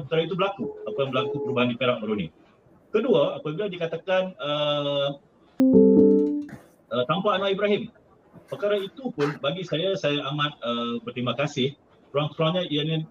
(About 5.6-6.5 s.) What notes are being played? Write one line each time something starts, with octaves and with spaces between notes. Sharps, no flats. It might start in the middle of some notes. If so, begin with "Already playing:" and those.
Already playing: C4
G3 A4
D4 A4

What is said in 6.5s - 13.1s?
uh, tanpa Anwar Ibrahim, perkara itu pun bagi saya saya amat uh, berterima kasih kurang-kurangnya ianya